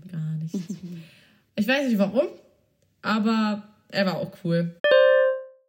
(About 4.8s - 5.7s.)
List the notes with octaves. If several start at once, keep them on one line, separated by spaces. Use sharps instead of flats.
D5
C5